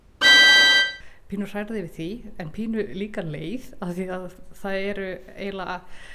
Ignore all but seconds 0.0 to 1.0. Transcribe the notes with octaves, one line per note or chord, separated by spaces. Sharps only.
G6 B6